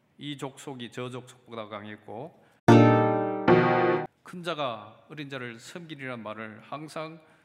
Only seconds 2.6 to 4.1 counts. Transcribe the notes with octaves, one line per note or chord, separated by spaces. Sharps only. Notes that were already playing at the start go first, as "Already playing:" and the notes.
A#2 G3 A#3 D4 D#4 A4
B2 D#3 F3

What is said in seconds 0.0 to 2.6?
이 족속이 저 족속보다 강했고